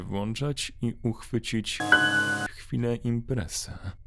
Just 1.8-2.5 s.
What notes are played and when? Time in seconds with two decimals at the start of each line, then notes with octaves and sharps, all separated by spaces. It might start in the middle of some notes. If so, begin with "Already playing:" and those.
Already playing: G#2 G#6
1.92 F#6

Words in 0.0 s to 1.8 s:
włączać i uchwycić